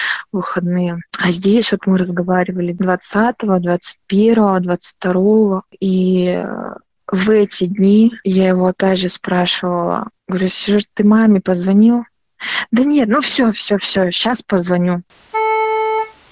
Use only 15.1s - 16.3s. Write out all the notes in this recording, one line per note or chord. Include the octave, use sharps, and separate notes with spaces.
A4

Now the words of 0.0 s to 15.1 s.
в выходные. А здесь вот мы разговаривали 20, 21, 22. И в эти дни я его опять же спрашивала. Говорю, ты маме позвонил? Да нет, ну все, все, все, сейчас позвоню.